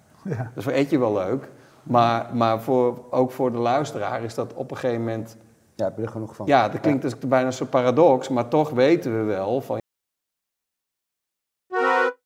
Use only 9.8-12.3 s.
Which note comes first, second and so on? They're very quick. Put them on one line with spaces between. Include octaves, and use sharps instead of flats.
F#4 A#4 C4 B4